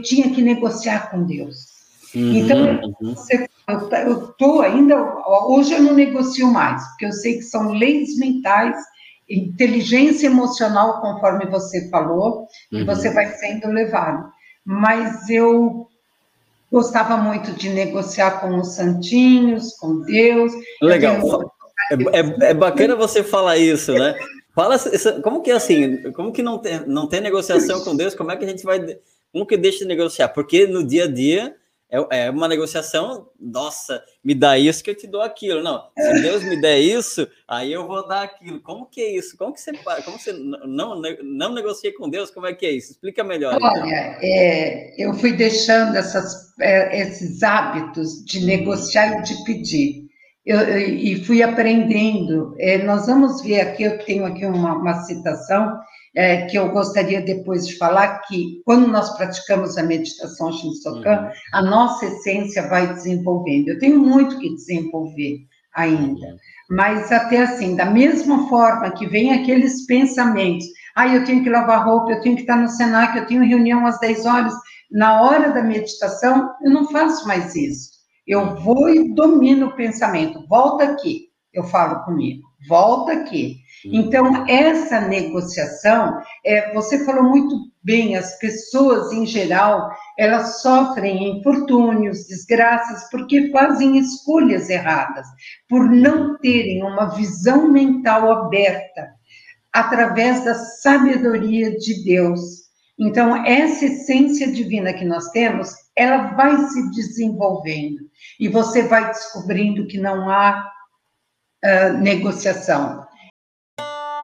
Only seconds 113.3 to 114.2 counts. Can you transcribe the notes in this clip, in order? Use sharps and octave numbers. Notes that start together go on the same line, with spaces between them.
D4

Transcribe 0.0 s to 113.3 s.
tinha que negociar com Deus. Uhum, então, uhum. Você, eu estou ainda, hoje eu não negocio mais, porque eu sei que são leis mentais, inteligência emocional, conforme você falou, uhum. e você vai sendo levado. Mas eu Gostava muito de negociar com os santinhos, com Deus. Legal. É, é, é, bacana você falar isso, né? Fala, como que é assim? Como que não tem, não tem negociação com Deus? Como é que a gente vai. Como que deixa de negociar? Porque no dia a dia é, é uma negociação, nossa, me dá isso que eu te dou aquilo. Não, se Deus me der isso, aí eu vou dar aquilo. Como que é isso? Como que você, como você não, não negocia com Deus? Como é que é isso? Explica melhor. Então. Olha, é, eu fui deixando essas, é, esses hábitos de negociar e de pedir. Eu, e fui aprendendo. É, nós vamos ver aqui, eu tenho aqui uma, uma citação é, que eu gostaria depois de falar, que quando nós praticamos a meditação Shinsokan, uhum. a nossa essência vai desenvolvendo. Eu tenho muito que desenvolver ainda, uhum. mas até assim, da mesma forma que vem aqueles pensamentos, ah, eu tenho que lavar roupa, eu tenho que estar no Senac, eu tenho reunião às 10 horas, na hora da meditação, eu não faço mais isso. Eu vou e domino o pensamento, volta aqui, eu falo comigo, volta aqui. Então, essa negociação, é, você falou muito bem, as pessoas em geral, elas sofrem infortúnios, desgraças, porque fazem escolhas erradas, por não terem uma visão mental aberta, através da sabedoria de Deus. Então, essa essência divina que nós temos, ela vai se desenvolvendo, e você vai descobrindo que não há uh, negociação